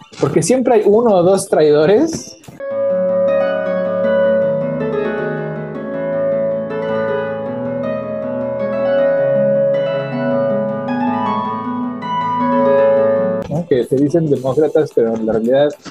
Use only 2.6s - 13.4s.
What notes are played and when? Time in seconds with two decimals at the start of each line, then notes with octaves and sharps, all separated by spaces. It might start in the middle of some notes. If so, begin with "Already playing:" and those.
Already playing: C#4 C#5
2.70 A2
2.90 F#3
3.09 A2
3.27 C#4 D#5
3.40 F#5
3.47 A2
3.66 F#3 C#5
3.85 A2
4.03 A3 B4
4.23 D#4
4.42 D#3
4.61 E2
4.80 A3 A4
4.92 G#4
4.98 D#4
5.05 F#4
5.18 D#3
5.37 E2
5.56 A3
5.75 C#4
5.94 E3
6.13 A2
6.31 A3
6.51 C#4
6.70 E3 A4
6.82 B4
6.88 A2
6.95 B4
7.07 A3 G#4
7.27 C#4
7.46 B2
7.65 E2
7.83 A3 D#5
8.03 C#4
8.22 B2
8.41 E2
8.59 G#3 C#5
8.73 E5
8.79 C#4
8.85 F#5
8.98 E3 D#5
9.17 C#3
9.35 G#3
9.55 C#4
9.73 E3 B4
9.86 E5
9.93 C#3
9.99 E5
10.12 B3 F#5
10.31 A2
10.50 G#3
10.69 A2
10.88 B3 G#5
11.00 A5
11.07 A2
11.13 B5
11.25 G#3 C#6
11.45 A2
11.64 B3
11.83 A2
12.02 E3 B5
12.21 A2 B5
12.39 B3 C#5
12.52 A4
12.58 A2
12.65 G#4
12.78 E3 A4
12.97 A2
13.16 F#3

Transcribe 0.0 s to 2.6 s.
Porque siempre hay uno o dos traidores